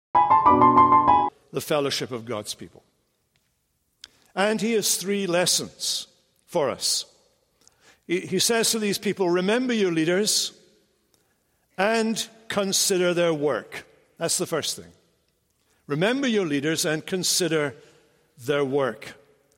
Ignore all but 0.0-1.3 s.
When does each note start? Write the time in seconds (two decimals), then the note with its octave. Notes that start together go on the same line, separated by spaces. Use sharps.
0.15 G#5 B5
0.30 A5 C6
0.46 B2 B3 D4 B5 D6
0.61 A5 C6
0.76 A5 C6
0.92 A5 C6
1.08 G#5 B5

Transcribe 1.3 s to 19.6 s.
the fellowship of God's people. And he has three lessons for us. He says to these people, Remember your leaders and consider their work. That's the first thing. Remember your leaders and consider their work.